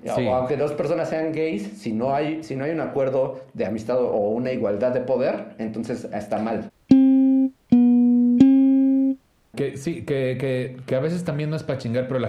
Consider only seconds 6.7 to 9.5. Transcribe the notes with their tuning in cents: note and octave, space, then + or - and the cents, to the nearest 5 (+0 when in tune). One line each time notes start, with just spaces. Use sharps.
C4 +25
B3 -30
C4 +45